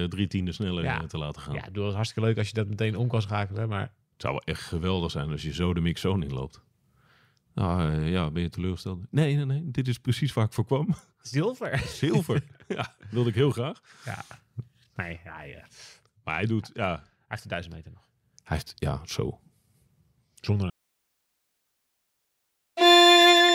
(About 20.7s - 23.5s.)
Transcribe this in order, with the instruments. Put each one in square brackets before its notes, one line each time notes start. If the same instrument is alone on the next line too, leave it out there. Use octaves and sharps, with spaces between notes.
[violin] F4 A6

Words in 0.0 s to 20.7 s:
eh, drie tienden sneller Ja. eh, te laten gaan. Ja, dat is hartstikke leuk als je dat meteen om kan schakelen, maar... Het zou wel echt geweldig zijn als je zo de mixzone inloopt. Ah, eh, ja, ben je teleurgesteld? Nee, nee, nee. Dit is precies waar ik voor kwam. Zilver? Zilver. ja, wilde ik heel graag. Ja. Nee, ja, ja. Maar hij doet, ja, Hij heeft de 1000 meter nog. hij heeft, ja, zo. Zonder